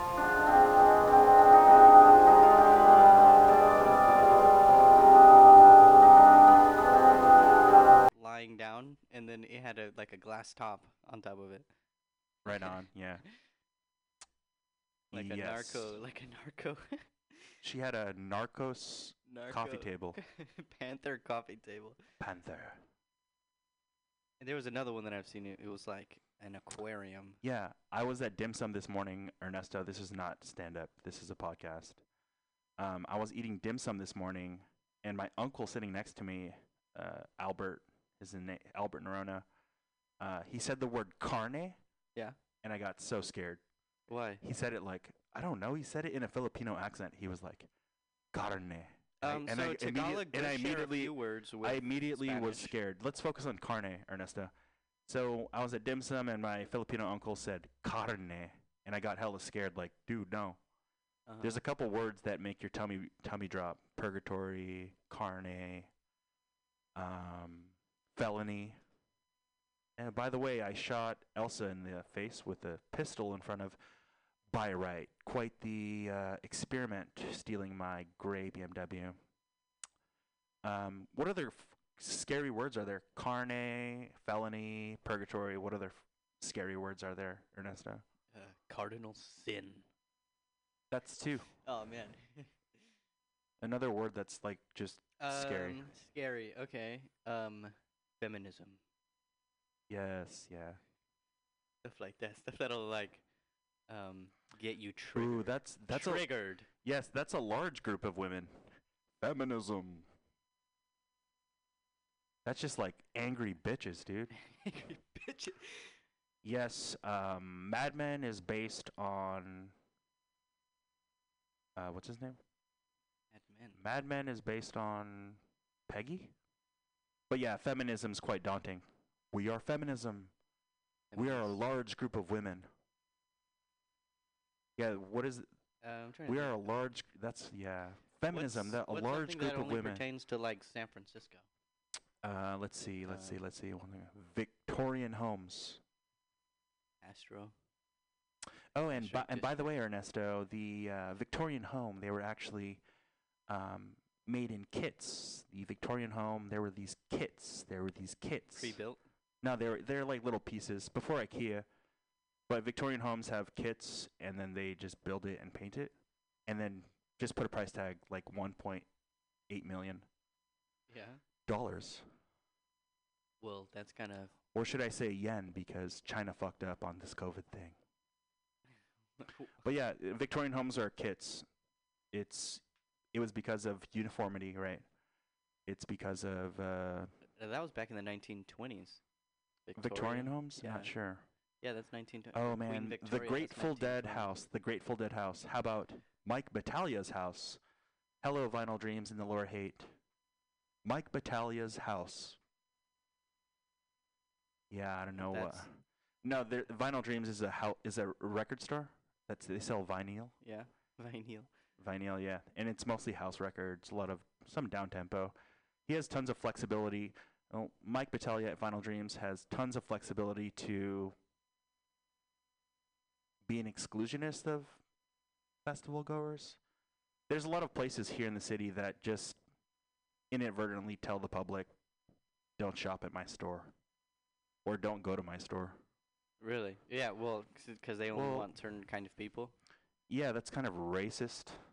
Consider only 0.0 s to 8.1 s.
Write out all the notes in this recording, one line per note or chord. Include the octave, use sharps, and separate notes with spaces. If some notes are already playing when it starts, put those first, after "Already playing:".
Already playing: F3 F4
D3 G#3 D4
D3 G#3 C4
B2 G#3
D3 G#3 C4
D3 F3 G#3 C4
D#4
C3 D#3 G#3 D4
D3 F3 G#3
D3 G#3 D#4
F4
D3 G#3 G4
B4
B2
G3
D3 G#3 C5
B2 G#3 D5
C3 G3 D5
B2 G#3 F4
B2 G3
C3 F3 G#3
C3 G3 D#4
D4
B2 G3 D#4
B2 G#3 D4
C3 G3
D#4
D3 G3 D4
D4
D3 G#3 B3
C3 F3 G#3 B3
C4
C3 F3 G#3 B3
D4
D3 F3 G#3 B3
B2 G3 C4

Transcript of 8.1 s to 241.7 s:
lying down, and then it had a like a glass top on top of it, Right on, yeah. like a narco, like a narco. She had a Narcos narco coffee table. panther coffee table. Panther. And there was another one that I've seen. It, it was like an aquarium. Yeah, I was at dim sum this morning, Ernesto. This is not stand up. This is a podcast. Um, I was eating dim sum this morning, and my uncle sitting next to me, uh, Albert, is his name, Albert Nerona. Uh, he said the word carne, Yeah. and I got so scared. Why? He said it like I don't know. He said it in a Filipino accent. He was like, carne. I- Um, and so I Tagalog and I immediately few words with I immediately was scared. Let's focus on carne, Ernesto. So I was at dim sum, and my Filipino uncle said carne, and I got hella scared. Like, dude, no. Uh-huh. There's a couple words that make your tummy tummy drop: purgatory, carne, um, felony. And by the way, I shot Elsa in the face with a pistol in front of By Right. Quite the uh, experiment, stealing my gray BMW. Um, what other f- scary words are there? Carne, felony, purgatory. What other f- scary words are there, Ernesto? uh, cardinal sin. That's two. Oh man. Another word that's like just. Um, scary. Okay. Um, feminism. Yes, yeah. Stuff like that. Stuff that'll like, um, get you triggered. Ooh, that's that's a triggered. yes, that's a large group of women. Feminism. That's just like angry bitches, dude. Bitch. Yes, um, Mad Men is based on. Uh, what's his name? Mad Men. Mad Men is based on Peggy. But yeah, feminism's quite daunting. We are feminism. We are a large group of women. Yeah, what is? Uh, I'm trying We are a large. That's yeah. Feminism. What's- That a large group that of only women. pertains to like San Francisco. Uh, let's see. Let's see. Uh, Let's see. One thing. Victorian homes. Astro. Oh, and by, and by the way, Ernesto, the uh, Victorian home, they were actually um, made in kits. The Victorian home, there were these kits. There were these kits. Pre-built. No, they're they're like little pieces before IKEA. But Victorian homes have kits, and then they just build it and paint it. and then just put a price tag like 1.8 million Yeah. dollars. Well, that's kind of. Or should I say yen because China fucked up on this COVID thing. But yeah, Victorian homes are kits. It's it was because of uniformity, right? It's because of uh, that was back in the 1920s. Victorian homes. yeah. Not sure. Yeah, that's 1920. Oh man, the Victoria, that's Grateful Dead house. The Grateful Dead house. How about Mike Battaglia's house? Hello, Vinyl Dreams and the Lore Hate. Mike Battaglia's house. Yeah, I don't know what. No, Vinyl Dreams is a hou- is a record store. That's they sell vinyl. Yeah, vinyl. Vinyl, yeah, and it's mostly house records. A lot of some down tempo. He has tons of flexibility. Well, Mike Battaglia at Vinyl Dreams has tons of flexibility to be an exclusionist of festival goers. There's a lot of places here in the city that just inadvertently tell the public, "Don't shop at my store," or "Don't go to my store." Really? Yeah. Well, because they only Well- want certain kind of people. Yeah, that's kind of racist.